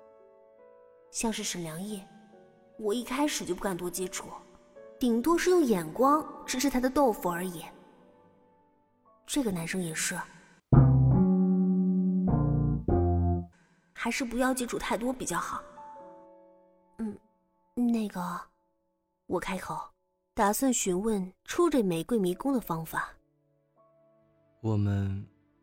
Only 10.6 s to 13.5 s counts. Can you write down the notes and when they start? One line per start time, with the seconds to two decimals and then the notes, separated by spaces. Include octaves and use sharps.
10.72 C2 C3 E3 B3
11.11 F#3 G3 C#4
12.28 A#1 D3 A#3
12.88 F2 F3